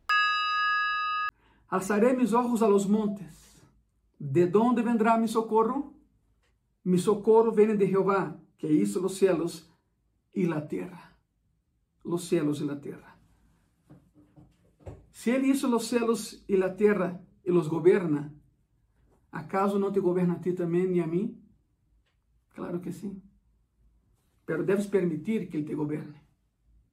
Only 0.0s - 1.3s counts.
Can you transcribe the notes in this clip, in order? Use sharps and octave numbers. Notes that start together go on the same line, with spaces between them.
D#6 G#6 E7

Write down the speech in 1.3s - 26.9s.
Alzaré mis ojos a los montes. ¿De dónde vendrá mi socorro? Mi socorro viene de Jehová, que hizo los cielos y la tierra. Los cielos y la tierra. Si Él hizo los cielos y la tierra y los gobierna, ¿acaso no te gobierna a ti también y a mí? Claro que sí. Pero debes permitir que Él te gobierne.